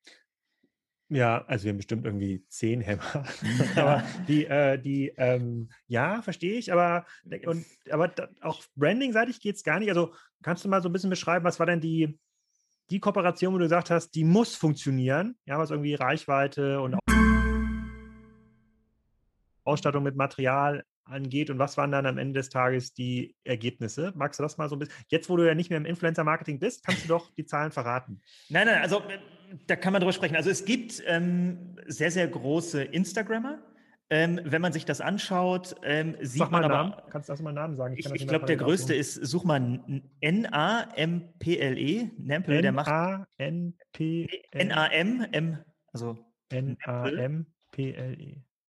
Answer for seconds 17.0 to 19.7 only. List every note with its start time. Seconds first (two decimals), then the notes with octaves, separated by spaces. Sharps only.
17.07 B1 A3 C6 C#6 G6